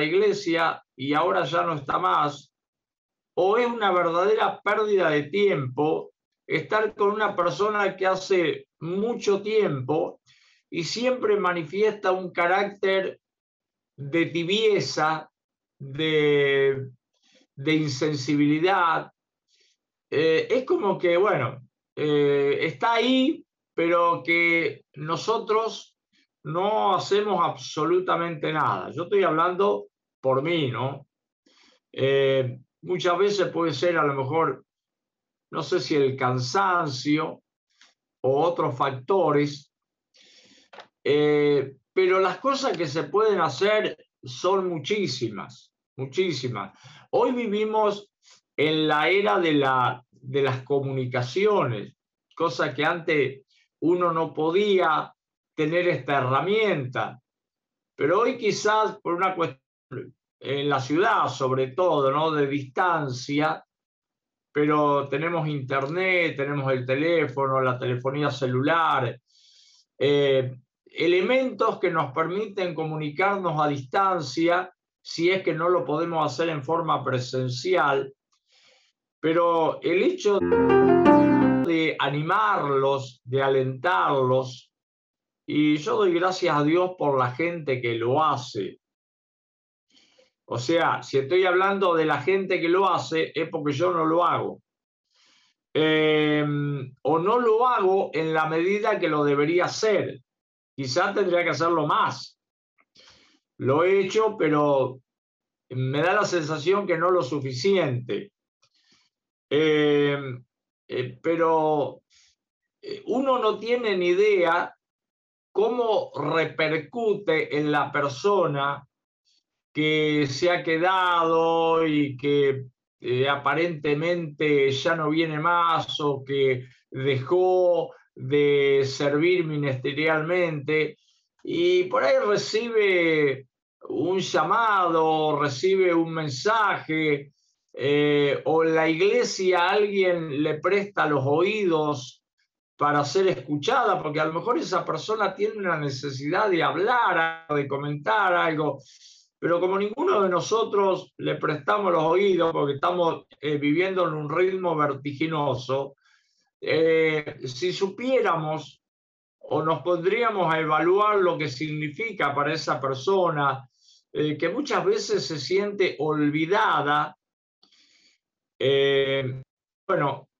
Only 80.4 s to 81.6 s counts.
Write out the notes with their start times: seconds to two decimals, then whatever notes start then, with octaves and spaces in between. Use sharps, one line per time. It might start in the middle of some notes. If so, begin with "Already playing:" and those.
Already playing: F2
80.52 A#4
80.57 C3
80.69 G4
80.81 F2
80.88 F4
81.05 C2 D4
81.29 C3
81.41 C4